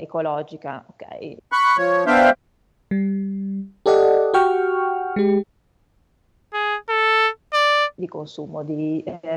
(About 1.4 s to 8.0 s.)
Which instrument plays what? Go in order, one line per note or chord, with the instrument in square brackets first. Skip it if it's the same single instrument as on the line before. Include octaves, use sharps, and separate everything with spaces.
[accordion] B5 C#6 F#6
F3 C#5
B3 D4 C5 E5 F5 G5
[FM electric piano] G3
G4 A4 D5 D#5 F#5
F#4 G4 F#5 G5 C#6 F6
G#3 G4
[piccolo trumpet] G#4
A4
D5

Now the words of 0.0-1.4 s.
ecologica okay,